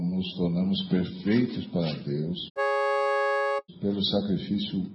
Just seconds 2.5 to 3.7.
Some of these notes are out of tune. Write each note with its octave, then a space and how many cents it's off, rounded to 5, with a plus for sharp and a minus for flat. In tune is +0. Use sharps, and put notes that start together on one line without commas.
G#4 +0 C#5 +0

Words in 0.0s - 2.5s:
nos tornamos perfeitos para Deus